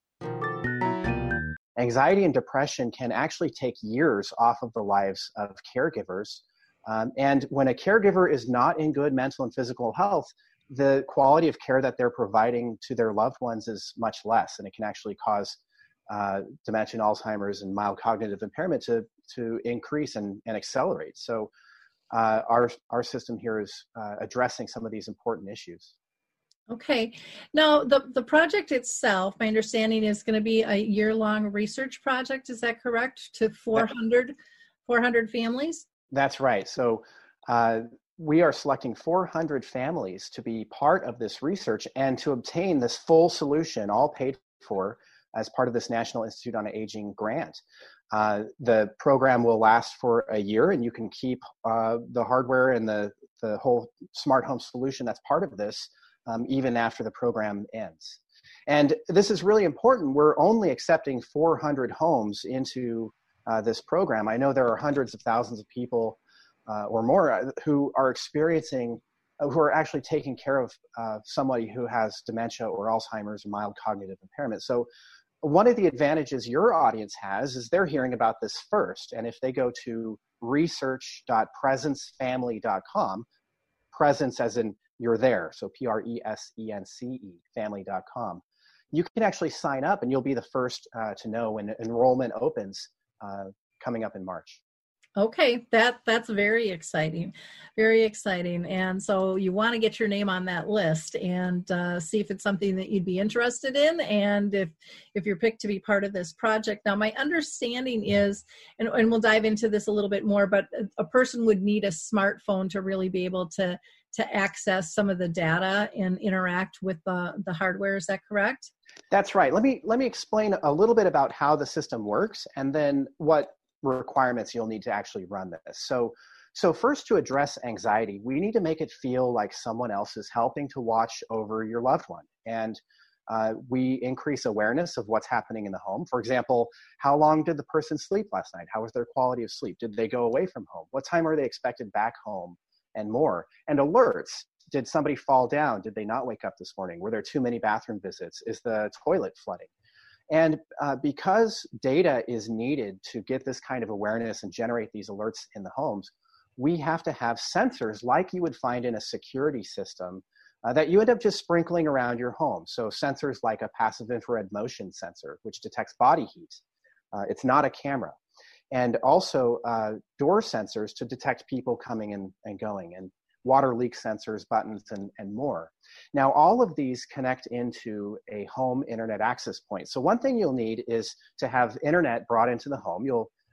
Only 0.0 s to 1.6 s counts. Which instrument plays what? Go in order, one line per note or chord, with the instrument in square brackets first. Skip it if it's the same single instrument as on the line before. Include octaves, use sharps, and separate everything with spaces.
[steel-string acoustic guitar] B2 D#3 F3
[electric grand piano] A4 A6 [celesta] D6
[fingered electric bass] B2 [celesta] F#6 A#6
[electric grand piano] F#3 E4 [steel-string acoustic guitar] A#5 [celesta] B6
[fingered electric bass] C2 B2 [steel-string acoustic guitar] F3 G3 A#3 [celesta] G4 D#7 [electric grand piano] A6
[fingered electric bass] D#2 [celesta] G6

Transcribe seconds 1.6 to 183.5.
anxiety and depression can actually take years off of the lives of caregivers. Um, and when a caregiver is not in good mental and physical health, the quality of care that they're providing to their loved ones is much less, and it can actually cause uh, dementia, Alzheimer's, and mild cognitive impairment to to increase and, and accelerate. So, uh, our our system here is uh, addressing some of these important issues. Okay. Now, the the project itself, my understanding is going to be a year long research project. Is that correct? To 400, 400 families. That's right. So. Uh, we are selecting 400 families to be part of this research and to obtain this full solution, all paid for as part of this National Institute on Aging grant. Uh, the program will last for a year, and you can keep uh, the hardware and the, the whole smart home solution that's part of this um, even after the program ends. And this is really important. We're only accepting 400 homes into uh, this program. I know there are hundreds of thousands of people uh, or more uh, who are experiencing, uh, who are actually taking care of uh, somebody who has dementia or Alzheimer's or mild cognitive impairment. So, one of the advantages your audience has is they're hearing about this first. And if they go to research.presencefamily.com, presence as in you're there, so P R E S E N C E, family.com, you can actually sign up and you'll be the first uh, to know when enrollment opens uh, coming up in March. Okay, that that's very exciting, very exciting. And so you want to get your name on that list and uh, see if it's something that you'd be interested in, and if if you're picked to be part of this project. Now, my understanding is, and, and we'll dive into this a little bit more, but a person would need a smartphone to really be able to to access some of the data and interact with the the hardware. Is that correct? That's right. Let me let me explain a little bit about how the system works, and then what requirements you'll need to actually run this. So So, first, to address anxiety, we need to make it feel like someone else is helping to watch over your loved one. And uh, we increase awareness of what's happening in the home. For example, how long did the person sleep last night? How was their quality of sleep? Did they go away from home? What time are they expected back home? And more. And alerts. Did somebody fall down? Did they not wake up this morning? Were there too many bathroom visits? Is the toilet flooding? And uh, because data is needed to get this kind of awareness and generate these alerts in the homes, we have to have sensors like you would find in a security system uh, that you end up just sprinkling around your home. So sensors like a passive infrared motion sensor, which detects body heat. Uh, it's not a camera. And also uh, door sensors to detect people coming and, and going, and water leak sensors, buttons, and, and more. Now, all of these connect into a home internet access point. So one thing you'll need is to have internet brought into the home. You'll